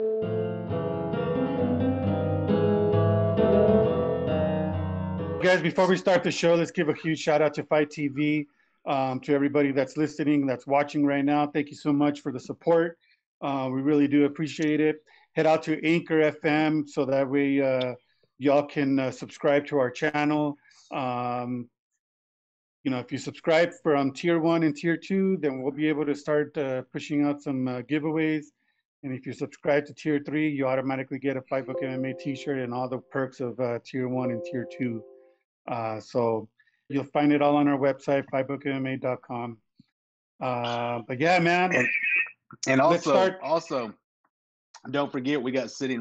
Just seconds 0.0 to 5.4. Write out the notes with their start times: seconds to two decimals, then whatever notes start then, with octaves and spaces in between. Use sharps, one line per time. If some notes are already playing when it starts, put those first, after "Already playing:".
Already playing: A3
0.22 A2 F3
0.67 F#2 C#3 E3
1.12 F#2 C#3 E3 A#3
1.35 C4
1.46 C#4
1.57 G2 D#3 B3
1.80 C4
2.02 G2 D#3
2.47 G#2 E3 G#3
2.92 G#2 E3
3.37 F2 C3 E3 A3
3.52 G#3
3.68 A3
3.83 F2 C3 E3
4.27 F#2 D#3
4.73 F#2 D#3
5.18 C#3 E3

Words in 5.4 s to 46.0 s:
guys, before we start the show, let's give a huge shout out to Fight TV, um, to everybody that's listening, that's watching right now. Thank you so much for the support. Uh, we really do appreciate it. Head out to Anchor FM so that way uh, y'all can uh, subscribe to our channel. Um, you know, if you subscribe from tier one and tier two, then we'll be able to start uh, pushing out some uh, giveaways. And if you subscribe to tier three, you automatically get a Five Book MMA T-shirt and all the perks of uh, tier one and tier two. Uh, so you'll find it all on our website, fivebookmma.com. Uh, but yeah, man, And- And also, also, don't forget we got sitting